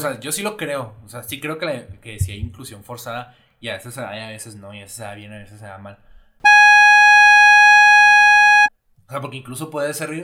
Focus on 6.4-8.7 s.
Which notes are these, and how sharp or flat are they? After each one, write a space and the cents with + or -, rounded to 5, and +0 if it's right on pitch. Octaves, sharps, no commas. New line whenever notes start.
G#5 +0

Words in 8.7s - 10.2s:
O sea, porque incluso puede ser re-